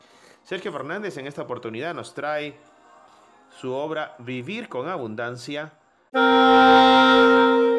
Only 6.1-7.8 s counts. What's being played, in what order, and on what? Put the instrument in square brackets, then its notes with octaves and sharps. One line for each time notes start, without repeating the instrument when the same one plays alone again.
[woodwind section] C4 A#4